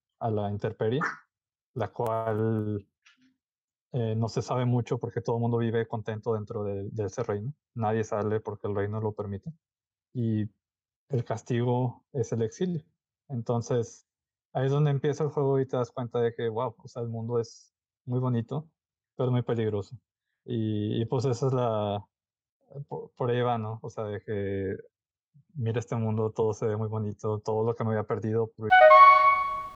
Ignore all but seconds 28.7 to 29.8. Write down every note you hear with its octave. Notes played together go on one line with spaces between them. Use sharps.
F#5
D#5
C#6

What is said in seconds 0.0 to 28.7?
a la intemperie, la cual eh, no se sabe mucho porque todo el mundo vive contento dentro de, de, ese reino. Nadie sale porque el reino lo permite. Y el castigo es el exilio. Entonces, ahí es donde empieza el juego y te das cuenta de que, wow, o sea, el mundo es muy bonito, pero muy peligroso. Y, y pues esa es la, por, por, ahí va, ¿no? O sea, de que mira este mundo, todo se ve muy bonito, todo lo que me había perdido por